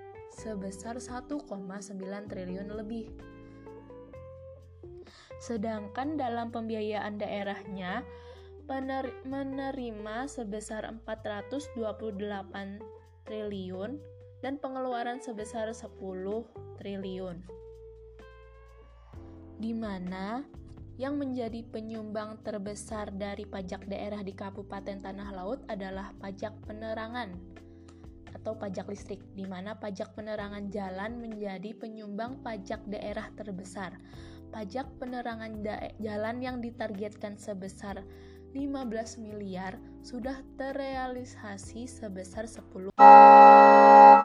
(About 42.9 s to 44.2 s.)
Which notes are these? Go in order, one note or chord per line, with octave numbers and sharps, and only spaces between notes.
G#3 A#3 C#4 E6